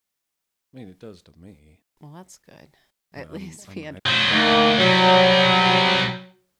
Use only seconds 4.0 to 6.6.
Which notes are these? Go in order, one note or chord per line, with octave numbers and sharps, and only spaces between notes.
F#3 C5
D2 D#3 A#3
C3 F#3 G3